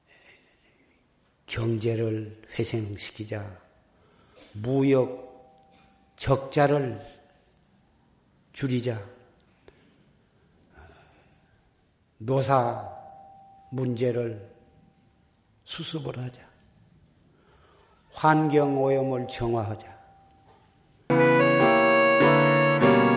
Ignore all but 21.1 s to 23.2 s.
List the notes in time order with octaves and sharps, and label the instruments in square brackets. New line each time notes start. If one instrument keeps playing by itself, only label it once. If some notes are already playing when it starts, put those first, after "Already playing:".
Already playing: [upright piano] C#3 E3 B3
[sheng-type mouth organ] B4
C#5
[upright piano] A#3 E4 G4
D3 A#3 E4 B4
[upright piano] B2 G3 A#3 C#4 [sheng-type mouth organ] C#5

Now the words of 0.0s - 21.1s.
경제를 회생시키자 무역 적자를 줄이자 노사 문제를 수습을 하자. 환경 오염을 정화하자.